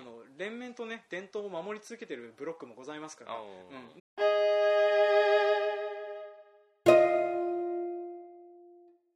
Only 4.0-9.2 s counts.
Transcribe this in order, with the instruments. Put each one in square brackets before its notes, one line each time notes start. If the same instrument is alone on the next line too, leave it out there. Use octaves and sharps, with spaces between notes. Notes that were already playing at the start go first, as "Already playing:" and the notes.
[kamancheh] G#4 D#5
[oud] F4 D#5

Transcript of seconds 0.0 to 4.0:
あの連綿とね伝統を守り続けてるブロックもございますから、あうーん。